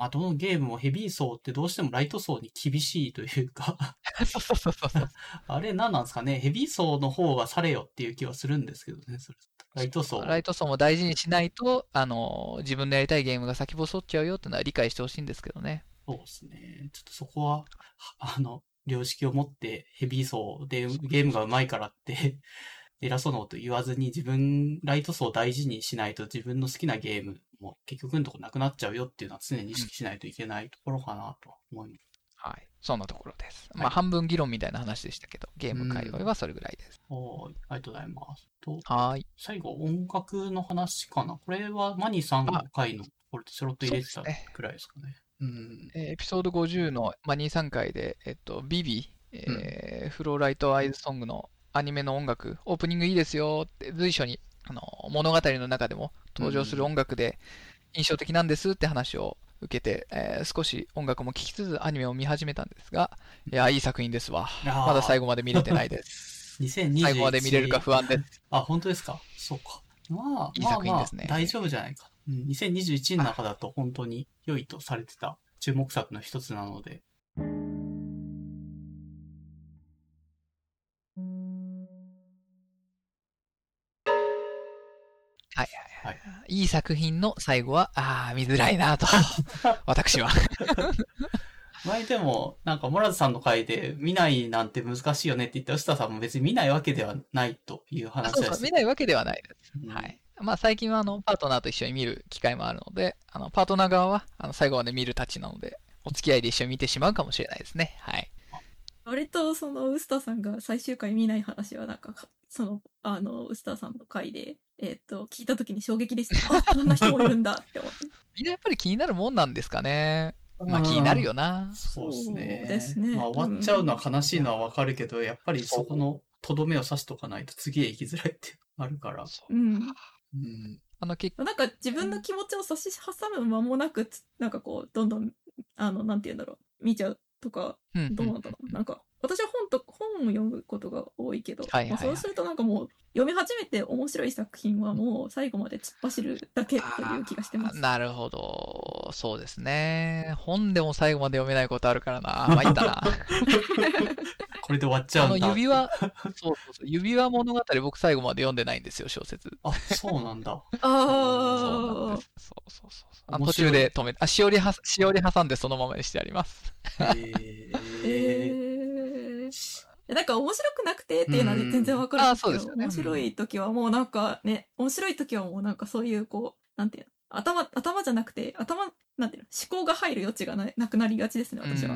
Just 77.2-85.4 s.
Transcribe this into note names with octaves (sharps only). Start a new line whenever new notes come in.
D#2 G#3 D4
F#3
G#4 A#4 C#5 D5 A#5 B5